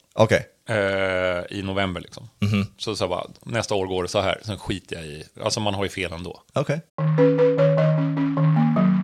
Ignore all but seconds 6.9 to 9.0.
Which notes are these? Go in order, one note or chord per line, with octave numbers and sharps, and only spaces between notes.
D#3
C#4 B4
C#4 B4
D#3 C#5
D#3 D#5
C#4
C#4
D#3
A#3
F#3